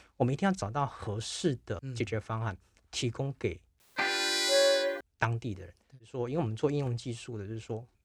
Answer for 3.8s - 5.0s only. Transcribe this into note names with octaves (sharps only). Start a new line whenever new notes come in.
D4 F4 G4 B4
C#5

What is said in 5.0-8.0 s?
当地的人。说，因为我们做应用技术的，就是说